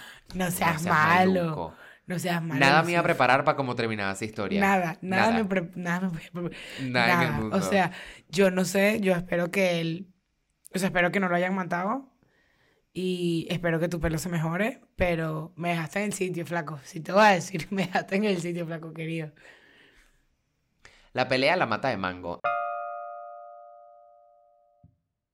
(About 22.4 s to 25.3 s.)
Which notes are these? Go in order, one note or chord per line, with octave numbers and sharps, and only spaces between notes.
D5 F5 D#6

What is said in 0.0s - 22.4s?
No seas, seas malo. maluco. No seas malo. Nada me iba a preparar para cómo terminaba esa historia. Nada, nada, Nada. me pre- nada me pre- Nada en el mundo. O sea, yo no sé, yo espero que él, o sea, espero que no lo hayan matado y espero que tu pelo se mejore, pero me dejaste en el sitio, flaco. Si te voy a decir, me dejaste en el sitio, flaco, querido. La pelea la mata de mango.